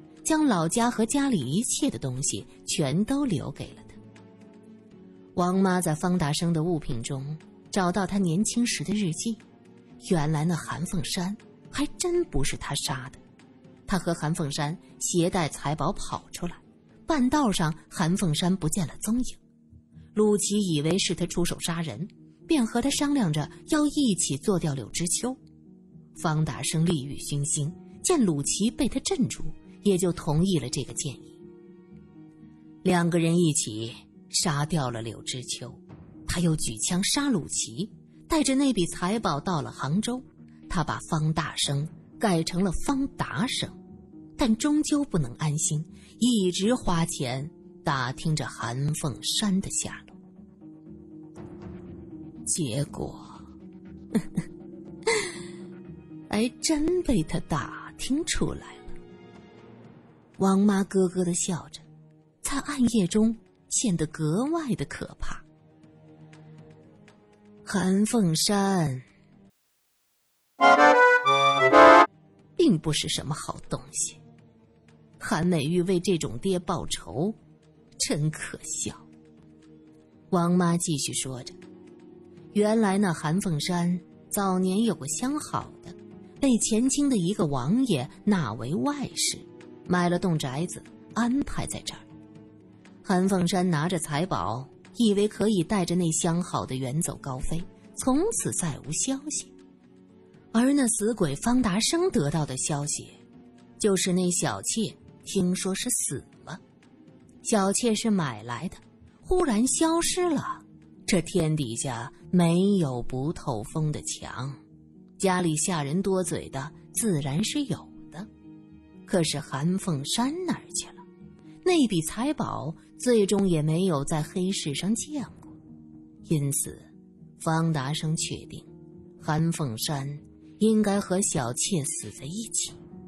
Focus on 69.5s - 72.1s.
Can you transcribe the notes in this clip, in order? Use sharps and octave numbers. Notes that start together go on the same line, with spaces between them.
G#3 B3 C#4 F5 C6
B3 D4 A4 C5 D5
B4
C#3 D6
C3 E5
D4 E4 F4 G#4 A4 C5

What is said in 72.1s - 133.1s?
并不是什么好东西，韩美玉为这种爹报仇，真可笑。王妈继续说着：“原来那韩凤山早年有个相好的，被前清的一个王爷纳为外室，买了栋宅子安排在这儿。韩凤山拿着财宝，以为可以带着那相好的远走高飞，从此再无消息。而那死鬼方达生得到的消息，就是那小妾听说是死了，小妾是买来的。”忽然消失了，这天底下没有不透风的墙，家里下人多嘴的自然是有的。可是韩凤山哪儿去了？那笔财宝最终也没有在黑市上见过，因此方达生确定，韩凤山应该和小妾死在一起。